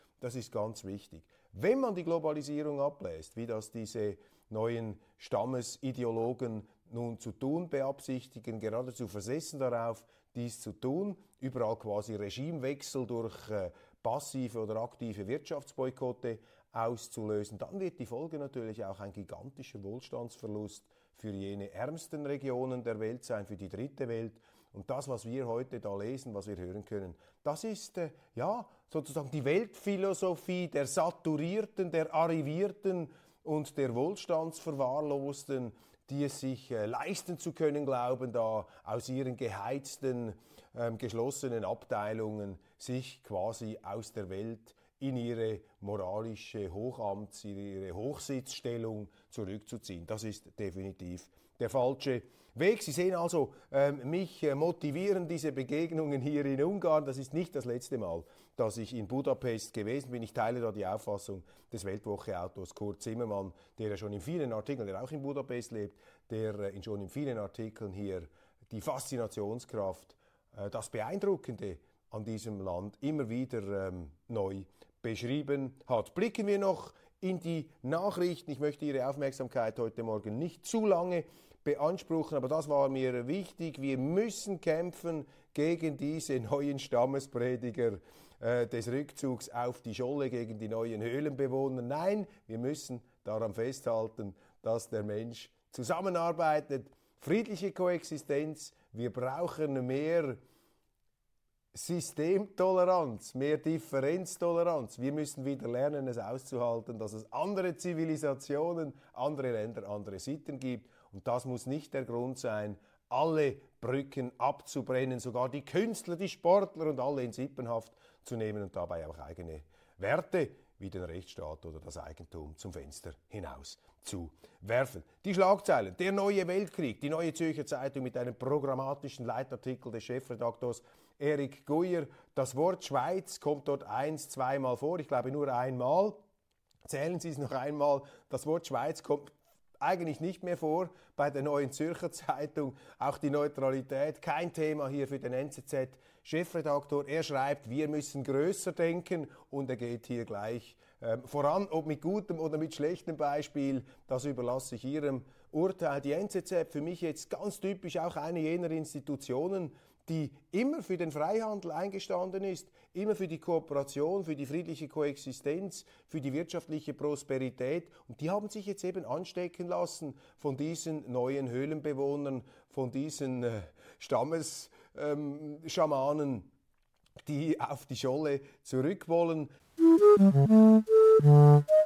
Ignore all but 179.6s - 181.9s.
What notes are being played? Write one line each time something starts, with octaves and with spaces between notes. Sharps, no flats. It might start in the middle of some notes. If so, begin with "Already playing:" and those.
E4
G#4
G3
C#3
A3
A4
D3
D#5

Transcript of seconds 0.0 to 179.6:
Das ist ganz wichtig. Wenn man die Globalisierung ablässt, wie das diese neuen Stammesideologen nun zu tun beabsichtigen, geradezu versessen darauf, dies zu tun, überall quasi Regimewechsel durch äh, passive oder aktive Wirtschaftsboykotte auszulösen, dann wird die Folge natürlich auch ein gigantischer Wohlstandsverlust für jene ärmsten Regionen der Welt sein, für die dritte Welt. Und das, was wir heute da lesen, was wir hören können, das ist äh, ja sozusagen die Weltphilosophie der Saturierten, der Arrivierten und der Wohlstandsverwahrlosten, die es sich äh, leisten zu können glauben, da aus ihren geheizten, ähm, geschlossenen Abteilungen sich quasi aus der Welt in ihre moralische Hochamts, ihre Hochsitzstellung zurückzuziehen. Das ist definitiv der falsche Weg. Sie sehen also, ähm, mich äh, motivieren diese Begegnungen hier in Ungarn. Das ist nicht das letzte Mal, dass ich in Budapest gewesen bin. Ich teile da die Auffassung des Weltwoche-Autors Kurt Zimmermann, der ja schon in vielen Artikeln, der auch in Budapest lebt, der äh, schon in vielen Artikeln hier die Faszinationskraft, äh, das Beeindruckende an diesem Land immer wieder ähm, neu beschrieben hat. Blicken wir noch in die Nachrichten. Ich möchte Ihre Aufmerksamkeit heute Morgen nicht zu lange beanspruchen, aber das war mir wichtig. Wir müssen kämpfen gegen diese neuen Stammesprediger äh, des Rückzugs auf die Scholle, gegen die neuen Höhlenbewohner. Nein, wir müssen daran festhalten, dass der Mensch zusammenarbeitet. Friedliche Koexistenz. Wir brauchen mehr Systemtoleranz, mehr Differenztoleranz. Wir müssen wieder lernen, es auszuhalten, dass es andere Zivilisationen, andere Länder, andere Sitten gibt. Und das muss nicht der Grund sein, alle Brücken abzubrennen, sogar die Künstler, die Sportler und alle in Sippenhaft zu nehmen und dabei auch eigene Werte wie den Rechtsstaat oder das Eigentum zum Fenster hinaus zu werfen. Die Schlagzeilen, der neue Weltkrieg, die neue Zürcher Zeitung mit einem programmatischen Leitartikel des Chefredaktors Erik Guyer. Das Wort Schweiz kommt dort eins, zweimal vor, ich glaube nur einmal. Zählen Sie es noch einmal. Das Wort Schweiz kommt eigentlich nicht mehr vor bei der neuen Zürcher Zeitung. Auch die Neutralität, kein Thema hier für den NZZ-Chefredaktor. Er schreibt, wir müssen größer denken und er geht hier gleich ähm, voran, ob mit gutem oder mit schlechtem Beispiel, das überlasse ich Ihrem Urteil. Die NZZ für mich jetzt ganz typisch auch eine jener Institutionen, die immer für den Freihandel eingestanden ist, immer für die Kooperation, für die friedliche Koexistenz, für die wirtschaftliche Prosperität. Und die haben sich jetzt eben anstecken lassen von diesen neuen Höhlenbewohnern, von diesen äh, Stammesschamanen. Ähm, die auf die Scholle zurück wollen.